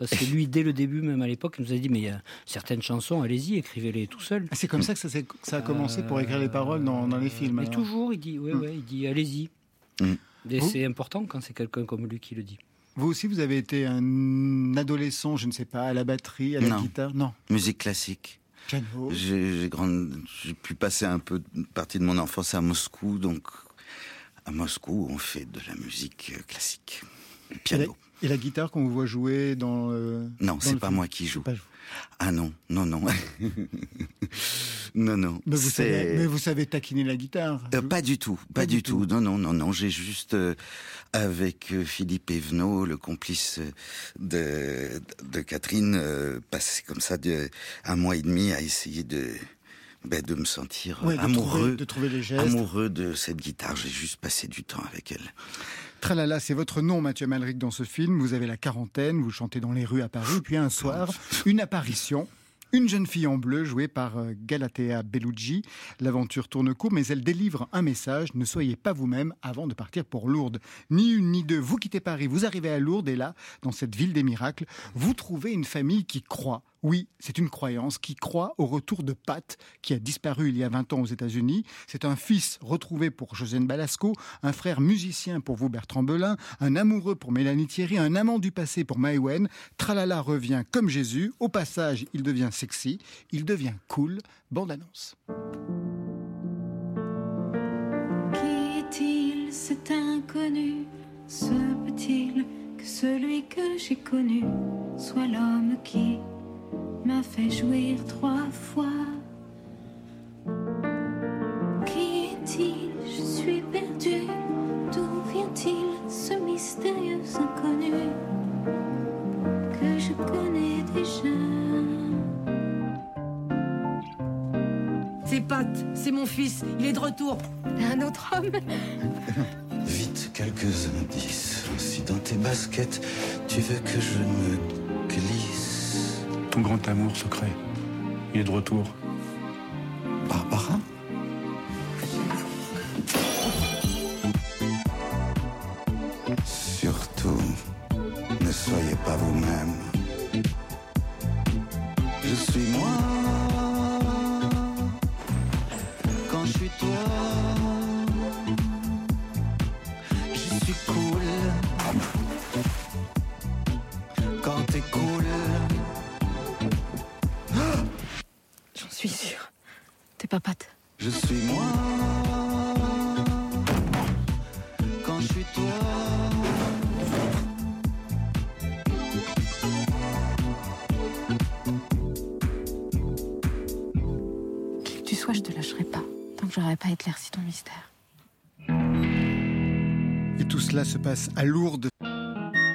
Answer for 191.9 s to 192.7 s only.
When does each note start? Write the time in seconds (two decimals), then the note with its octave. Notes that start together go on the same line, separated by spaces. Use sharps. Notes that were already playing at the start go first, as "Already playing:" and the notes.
192.01 E2 A#3 F5
192.36 E3 G#3
192.54 E3 C#4 A#6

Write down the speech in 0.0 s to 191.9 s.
Parce que lui, dès le début, même à l'époque, il nous a dit, mais il y a certaines chansons, allez-y, écrivez-les tout seul. Ah, C'est comme ça que ça, a commencé pour écrire les paroles dans, dans les films. Mais alors. toujours, il dit, ouais, ouais, il dit, allez-y. Mm. Et c'est important quand c'est quelqu'un comme lui qui le dit. Vous aussi, vous avez été un adolescent, je ne sais pas, à la batterie, à la Non. guitare? Non. Musique classique. J'ai pu passer un peu partie de mon enfance à Moscou, donc à Moscou, on fait de la musique classique, piano. Et la guitare qu'on vous voit jouer dans. euh, Non, dans c'est le pas film moi qui joue. Pas. Ah non, non, non, non, non. Mais vous, savez, mais vous savez taquiner la guitare. Euh, pas du tout, pas, Pas du du tout. Non, non, non, non. J'ai juste euh, avec euh, Philippe Evenot, le complice de, de Catherine, euh, passé comme ça de, un mois et demi à essayer de ben, de me sentir Ouais, de amoureux, trouver- de trouver les gestes. amoureux de cette guitare. J'ai juste passé du temps avec elle. Tralala, c'est votre nom, Mathieu Malric, dans ce film. Vous avez la quarantaine, vous chantez dans les rues à Paris, puis un soir, une apparition. Une jeune fille en bleu jouée par euh, Galatea Bellucci. L'aventure tourne court, mais elle délivre un message. Ne soyez pas vous-même avant de partir pour Lourdes. Ni une ni deux. Vous quittez Paris, vous arrivez à Lourdes et là, dans cette ville des miracles, vous trouvez une famille qui croit. Oui, c'est une croyance qui croit au retour de Pat, qui a disparu il y a 20 ans aux États-Unis. C'est un fils retrouvé pour Josiane Balasco, un frère musicien pour vous Bertrand Belin, un amoureux pour Mélanie Thierry, un amant du passé pour Maïwen. Tralala revient comme Jésus. Au passage, il devient sexy, il devient cool. Bande annonce. Qui est-il cet inconnu? Se peut-il que celui que j'ai connu soit l'homme qui m'a fait jouir trois fois Qui est-il? Je suis perdu. D'où vient-il ce mystérieux inconnu que je connais déjà? C'est Pat, c'est mon fils, il est de retour. Un autre homme Vite, quelques indices. Si dans tes baskets, tu veux que je me glisse? Grand amour secret, il est de retour. Barbara Surtout, ne soyez pas vous-même. Je suis moi. Quand je suis toi. Je suis cool. Je suis moi. Se passe à Lourdes.